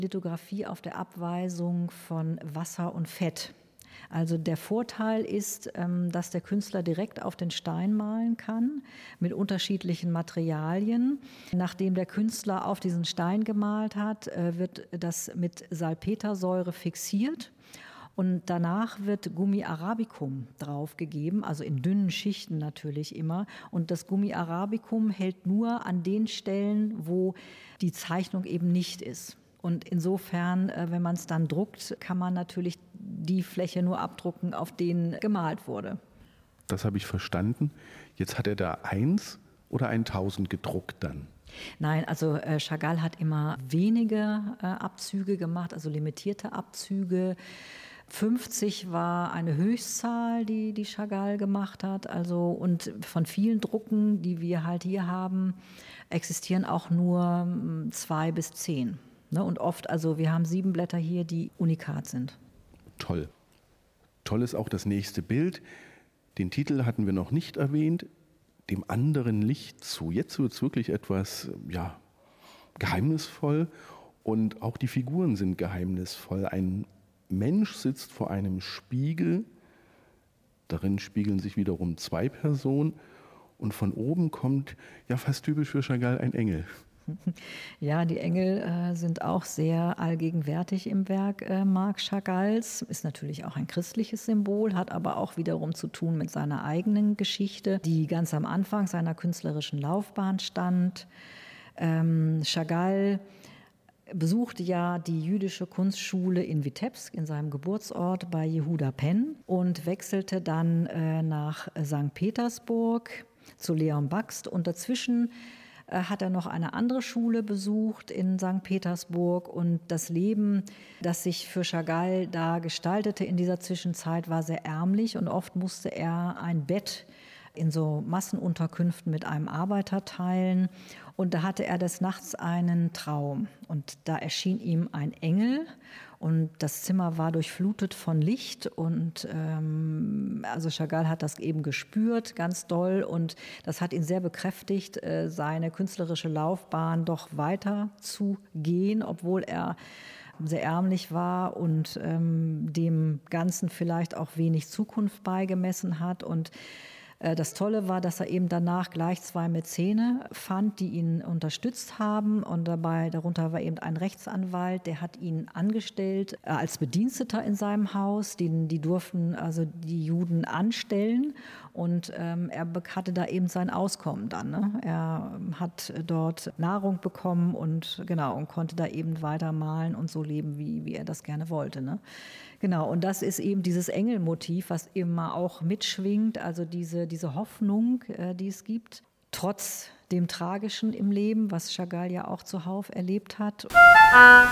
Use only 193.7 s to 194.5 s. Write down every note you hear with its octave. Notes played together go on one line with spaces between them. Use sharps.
F5
A5
B3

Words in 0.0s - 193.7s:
Lithografie auf der Abweisung von Wasser und Fett. Also der Vorteil ist, ähm, dass der Künstler direkt auf den Stein malen kann mit unterschiedlichen Materialien. Nachdem der Künstler auf diesen Stein gemalt hat, äh, wird das mit Salpetersäure fixiert. Und danach wird Gummi Arabicum draufgegeben, also in dünnen Schichten natürlich immer. Und das Gummi Arabicum hält nur an den Stellen, wo die Zeichnung eben nicht ist. Und insofern, äh, wenn man es dann druckt, kann man natürlich die Fläche nur abdrucken, auf denen gemalt wurde. Das habe ich verstanden. Jetzt hat er da eins oder 1000 gedruckt dann? Nein, also äh, Chagall hat immer wenige äh, Abzüge gemacht, also limitierte Abzüge. 50 war eine Höchstzahl, die, die Chagall gemacht hat. Also, und von vielen Drucken, die wir halt hier haben, existieren auch nur hm, zwei bis zehn. Ne? Und oft, also wir haben sieben Blätter hier, die unikat sind. Toll. Toll ist auch das nächste Bild. Den Titel hatten wir noch nicht erwähnt. Dem anderen Licht zu. Jetzt wird es wirklich etwas, ja, geheimnisvoll und auch die Figuren sind geheimnisvoll. Ein Mensch sitzt vor einem Spiegel. Darin spiegeln sich wiederum zwei Personen und von oben kommt, ja fast typisch für Chagall, ein Engel. Ja, die Engel äh, sind auch sehr allgegenwärtig im Werk äh, Marc Chagalls. Ist natürlich auch ein christliches Symbol, hat aber auch wiederum zu tun mit seiner eigenen Geschichte, die ganz am Anfang seiner künstlerischen Laufbahn stand. Ähm, Chagall besuchte ja die jüdische Kunstschule in Vitebsk, in seinem Geburtsort bei Jehuda Penn und wechselte dann äh, nach St. Petersburg zu Leon Baxt und dazwischen hat er noch eine andere Schule besucht in St. Petersburg und das Leben, das sich für Chagall da gestaltete in dieser Zwischenzeit, war sehr ärmlich und oft musste er ein Bett in so Massenunterkünften mit einem Arbeiter teilen. Und da hatte er des Nachts einen Traum. Und da erschien ihm ein Engel und das Zimmer war durchflutet von Licht. Und ähm, also Chagall hat das eben gespürt, ganz doll. Und das hat ihn sehr bekräftigt, äh, seine künstlerische Laufbahn doch weiter zu gehen, obwohl er sehr ärmlich war und ähm, dem Ganzen vielleicht auch wenig Zukunft beigemessen hat. Und das Tolle war, dass er eben danach gleich zwei Mäzene fand, die ihn unterstützt haben. Und dabei, darunter war eben ein Rechtsanwalt, der hat ihn angestellt äh, als Bediensteter in seinem Haus. Die, die durften also die Juden anstellen. Und ähm, er hatte da eben sein Auskommen dann. Ne? Er hat dort Nahrung bekommen und genau und konnte da eben weiter malen und so leben, wie, wie er das gerne wollte. Ne? Genau, und das ist eben dieses Engelmotiv, was immer auch mitschwingt, also diese, diese Hoffnung, äh, die es gibt, trotz dem Tragischen im Leben, was Chagall ja auch zuhauf erlebt hat.